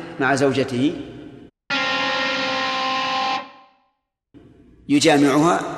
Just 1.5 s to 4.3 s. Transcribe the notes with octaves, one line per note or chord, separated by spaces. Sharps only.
C4 C#4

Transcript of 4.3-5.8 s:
يجامعها